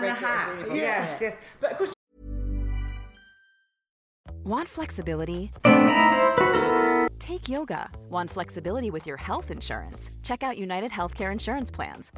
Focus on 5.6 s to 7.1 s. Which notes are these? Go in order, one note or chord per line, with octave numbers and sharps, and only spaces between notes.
A3 B3 C4 D4 D5
D#4 E4 A#5 B5
E4 C5
F#4 B4
B3 E4 A4 A#4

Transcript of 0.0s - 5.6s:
of and a hat. Yes, yes. But of course, Want flexibility?